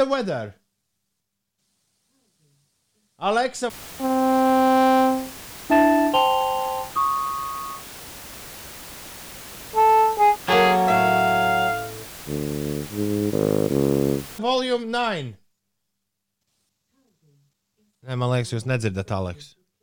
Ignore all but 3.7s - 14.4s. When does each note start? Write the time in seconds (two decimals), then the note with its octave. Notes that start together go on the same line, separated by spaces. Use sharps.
4.02 C4
5.70 D4 E4 E5 A5 A6 E7
6.14 C5 G5 A5 C6 F7 G7
6.96 C#6 D#6
9.76 A4
10.19 G#4
10.48 F#3 A#3 C#4 G#4 A4
10.88 A2 E5 F5
12.27 D2
12.92 G#2
13.33 G#1
13.70 C#2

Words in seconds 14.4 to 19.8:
volume 9. Nē, man liekas, jūs nedzirdat, Aleksa.